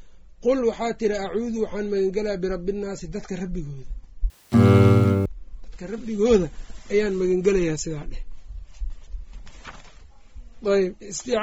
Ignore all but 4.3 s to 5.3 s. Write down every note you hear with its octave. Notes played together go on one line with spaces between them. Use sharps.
G2 A#2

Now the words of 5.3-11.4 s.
Dadka rabbigooda ayaan magangelayaa sidaa dheh. Ayb